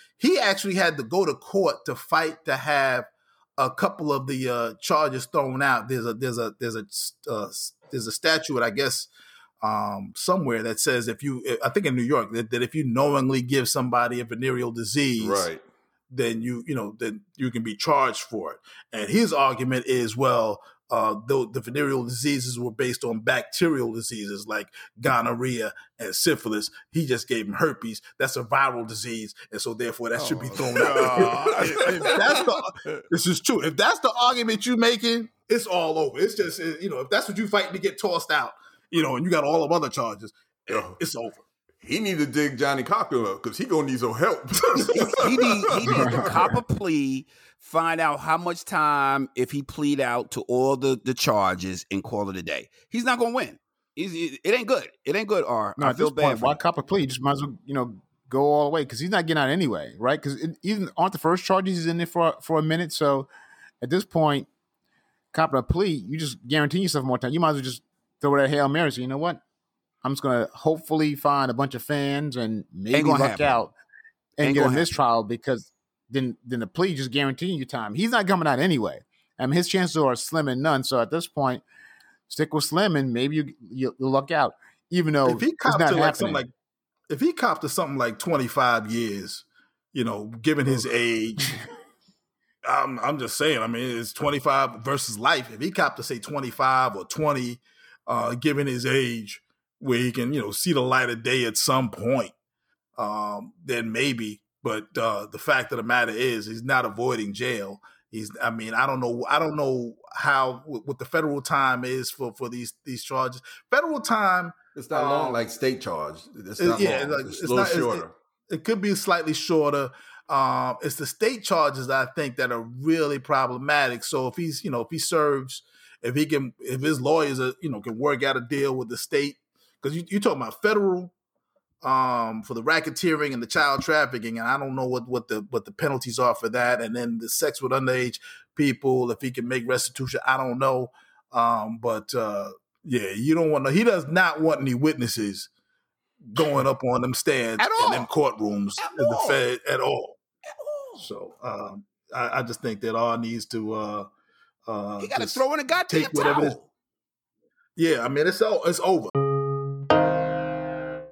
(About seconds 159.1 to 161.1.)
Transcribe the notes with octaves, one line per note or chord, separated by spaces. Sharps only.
C#3 G#4
C2 D#3 D#4 C5 F5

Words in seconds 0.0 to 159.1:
he actually had to go to court to fight to have a couple of the uh, charges thrown out. There's a there's a there's a uh, there's a statute, I guess, um, somewhere that says if you, I think in New York, that, that if you knowingly give somebody a venereal disease, right. then you you know then you can be charged for it. And his argument is, well, uh, the, the venereal diseases were based on bacterial diseases like gonorrhea and syphilis. He just gave him herpes. That's a viral disease, and so therefore that should be thrown out. if, if that's the, this is true. If that's the argument you're making, it's all over. It's just you know if that's what you fighting to get tossed out, you know, and you got all of other charges, Yeah. it's over. He need to dig Johnnie Cochran up because he gonna need some help. he need he needs to cop a plea, find out how much time if he plead out to all the the charges and call it a day. He's not gonna win. He's, it ain't good. It ain't good. Or No, I at feel bad. point, for why him. cop a plea? Just might as well, you know, go all the way because he's not getting out anyway, right? Because even aren't the first charges he's in there for for a minute. So at this point, cop a plea, you just guarantee yourself more time. You might as well just throw that hail mary. So you know what? I'm just gonna hopefully find a bunch of fans and maybe gonna luck happen. out and Ain't get a gonna mistrial because then then the plea just guaranteeing you time. He's not coming out anyway. I mean, his chances are slim and none. So at this point, stick with Slim and maybe you you you'll luck out. Even though if he copped not to like something like if he copped to something like 25 years, you know, given his age, I'm I'm just saying, I mean, it's 25 versus life. If he copped to say 25 or 20, uh, given his age, where he can, you know, see the light of day at some point, um, then maybe. But uh, the fact of the matter is, he's not avoiding jail. He's, I mean, I don't know, I don't know how what the federal time is for for these these charges. Federal time it's not long Um, like state charge. It's not yeah, long. like, it's, it's a little not- shorter. it could be slightly shorter. Um, it's the state charges that I think that are really problematic. So if he's, you know, if he serves, if he can, if his lawyers, are, you know, can work out a deal with the state, because you, you're talking about federal, um, for the racketeering and the child trafficking, and I don't know what what the what the penalties are for that, and then the sex with underage people, if he can make restitution, I don't know. Um, but uh, yeah, you don't want to. He does not want any witnesses going up on them stands At in all. them courtrooms At in the all. Fed at all. So um, I, I just think that all needs to. Uh, uh, He got to throw in a goddamn take whatever towel. Yeah, I mean it's all it's over.